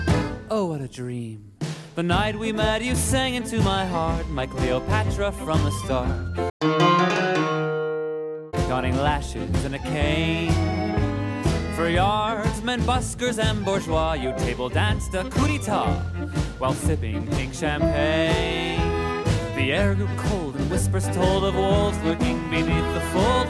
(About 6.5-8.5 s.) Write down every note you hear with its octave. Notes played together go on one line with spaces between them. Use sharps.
D#3
F3
F#3
G#3
F#3
D#3